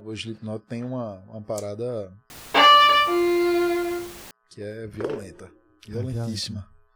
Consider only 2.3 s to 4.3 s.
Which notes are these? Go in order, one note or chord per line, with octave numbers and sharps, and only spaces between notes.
D5
F4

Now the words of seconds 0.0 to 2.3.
o, o Slipknot tem uma, uma parada